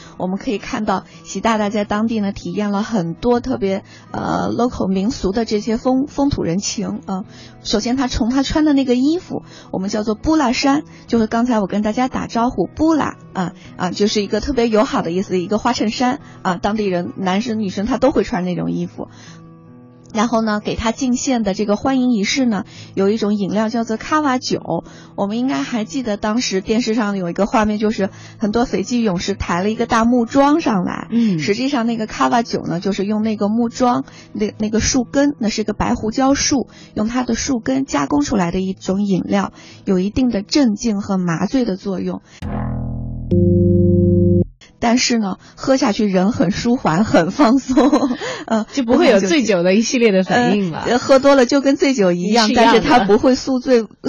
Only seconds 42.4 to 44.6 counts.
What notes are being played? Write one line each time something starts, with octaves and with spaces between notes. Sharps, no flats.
E1
G2 F3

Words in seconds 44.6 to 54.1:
但是呢，喝下去人很舒缓，很放松，呃，就不会有醉酒的一系列的反应了？呃，喝多了就跟醉酒一样，是一但是它不会宿醉，